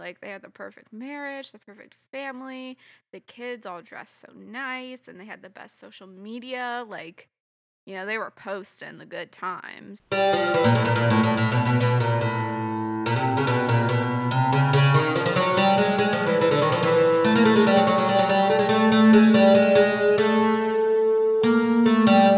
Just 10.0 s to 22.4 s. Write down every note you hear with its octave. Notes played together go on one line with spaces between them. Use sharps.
G3
F3
E3
A#2
A2
A#2
A#2
A2
A2
A2
B2
B2
B2
A#2
A2
A#2
C3
C#3
B2
A#2
B2
C3
C#3
C#3
D#3
F3
F3
F#3
G3
G#3
G#3
F3
E3
E3
D3
D#3
F3
E3
A3
A#3
A3
G#3
G3
F#3
F#3
F#3
G3
F#3
G3
A3
G#3
A3
A3
G#3
G3
G#3
G#3
A3
A#3
A3
G3